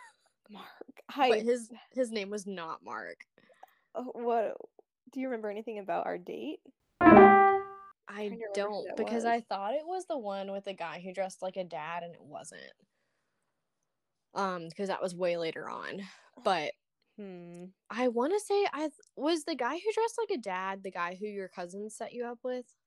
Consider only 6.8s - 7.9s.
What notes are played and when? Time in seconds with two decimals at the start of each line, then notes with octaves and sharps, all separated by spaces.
7.01 F4
7.06 E4
7.11 G#3
7.17 G4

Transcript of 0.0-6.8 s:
Mark. Hi. but his his name was not Mark. Uh, what do you remember anything about our date?